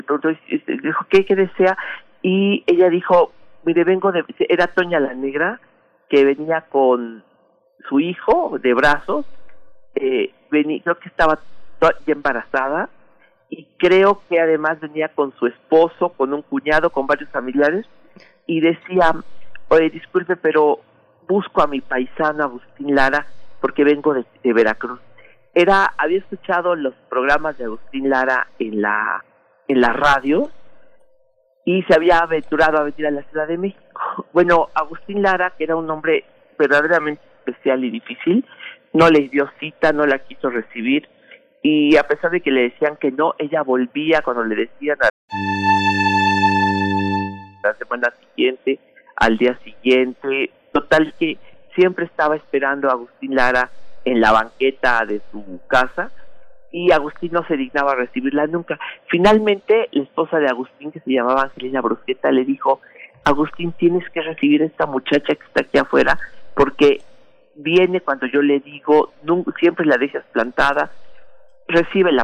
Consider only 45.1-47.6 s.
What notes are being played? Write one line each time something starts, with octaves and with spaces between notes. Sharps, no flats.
G2 A5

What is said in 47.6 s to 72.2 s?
la semana siguiente, al día siguiente, total que siempre estaba esperando a Agustín Lara en la banqueta de su casa y Agustín no se dignaba a recibirla nunca. Finalmente, la esposa de Agustín, que se llamaba Angelina Brusqueta, le dijo, Agustín, tienes que recibir a esta muchacha que está aquí afuera porque viene cuando yo le digo, siempre la dejas plantada, recíbela,